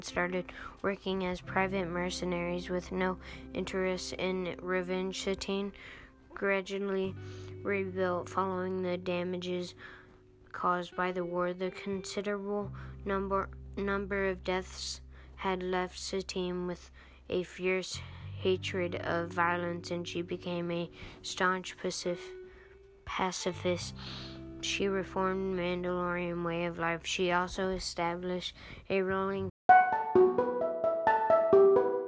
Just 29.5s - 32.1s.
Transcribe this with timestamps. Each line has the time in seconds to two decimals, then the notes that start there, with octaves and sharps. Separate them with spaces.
29.69 F#5
29.93 A5
30.15 F#4
30.38 B4
30.61 E5
30.84 E5
31.07 A5
31.30 E5
31.53 G4
31.76 B4